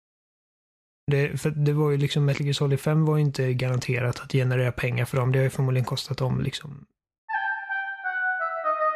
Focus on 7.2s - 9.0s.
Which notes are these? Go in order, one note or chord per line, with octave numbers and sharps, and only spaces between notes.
A5
G5
G5
F#5
E5
D#5
D#5